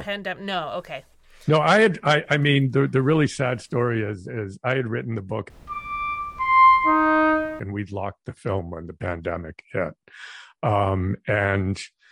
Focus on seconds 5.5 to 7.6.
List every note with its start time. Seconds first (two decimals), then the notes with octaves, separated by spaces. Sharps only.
5.70 D6
6.40 C6
6.87 D#4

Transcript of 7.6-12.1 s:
and we'd locked the film when the pandemic hit, um, and